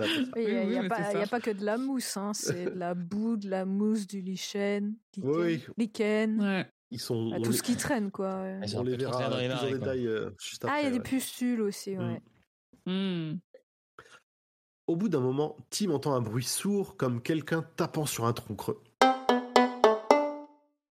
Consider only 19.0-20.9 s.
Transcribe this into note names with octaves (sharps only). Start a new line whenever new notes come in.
C4
B3
B3
A3
D4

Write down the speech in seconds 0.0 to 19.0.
Il n'y a, Oui, y a oui, pas- a que de la mousse, hein, c'est de la boue, de la mousse, du lichen, lichen, Oui. lichen, Ouais. Ils sont. bah, tout les- ce qui traîne, quoi. ouais. On les verra dans les plus en détail euh, juste après. Ah, il y a des pustules aussi, ouais. Hmm. Au bout d'un moment, Tim entend un bruit sourd comme quelqu'un tapant sur un tronc creux